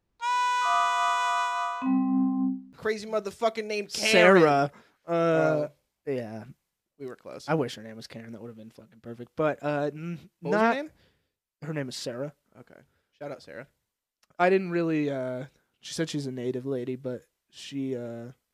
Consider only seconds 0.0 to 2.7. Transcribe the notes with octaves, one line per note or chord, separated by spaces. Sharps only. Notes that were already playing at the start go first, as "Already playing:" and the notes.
B4
F5 D6 D#6
G3 C4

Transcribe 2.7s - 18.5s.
Crazy motherfucking named Karen. Sarah. Uh, Oh. yeah. We were close. I wish her name was Karen. That would have been fucking perfect. But uh, n- not. her name? her name is Sarah. Okay. Shout out Sarah. I didn't really. Uh, she said she's a native lady, but she uh,